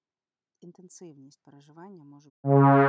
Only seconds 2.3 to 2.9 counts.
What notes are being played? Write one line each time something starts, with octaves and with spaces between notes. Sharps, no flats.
C#3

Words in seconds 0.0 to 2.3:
Інтенсивність переживання може